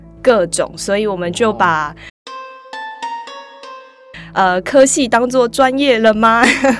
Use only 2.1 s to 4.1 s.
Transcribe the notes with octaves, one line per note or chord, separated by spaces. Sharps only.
C5
A5
A#5
C#5
C5